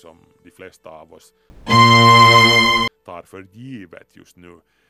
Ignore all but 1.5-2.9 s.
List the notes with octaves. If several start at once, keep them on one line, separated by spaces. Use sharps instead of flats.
A#2 C6